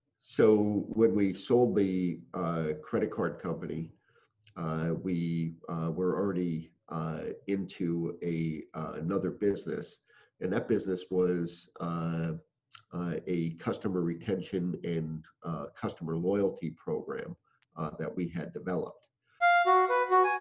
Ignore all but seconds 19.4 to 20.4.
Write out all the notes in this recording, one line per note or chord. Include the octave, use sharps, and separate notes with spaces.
F5
F#4
B4
F#4
G#5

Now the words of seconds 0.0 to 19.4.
So when we sold the uh, credit card company, uh, we uh, were already uh, into a uh, another business, and that business was uh, uh, a customer retention and uh, customer loyalty program uh, that we had developed.